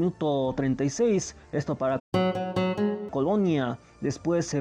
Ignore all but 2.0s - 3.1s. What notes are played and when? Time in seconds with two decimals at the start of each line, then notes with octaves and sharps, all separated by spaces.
2.14 F#3
2.35 F#3
2.56 F#3
2.77 G#3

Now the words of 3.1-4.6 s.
Colonia. Después se